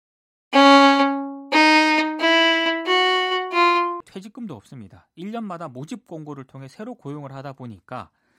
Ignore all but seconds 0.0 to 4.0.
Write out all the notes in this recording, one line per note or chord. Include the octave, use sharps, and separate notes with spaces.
C#4
D#4
E4
F#4
F4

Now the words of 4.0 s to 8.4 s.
퇴직금도 없습니다. 1년마다 모집 공고를 통해 새로 고용을 하다 보니까